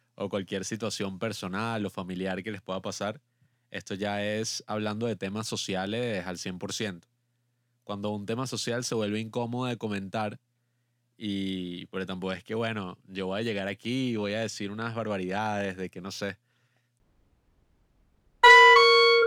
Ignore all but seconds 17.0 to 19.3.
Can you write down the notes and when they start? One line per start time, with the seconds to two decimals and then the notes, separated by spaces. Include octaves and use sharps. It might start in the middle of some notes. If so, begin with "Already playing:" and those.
18.44 A#4 B5
18.76 C#6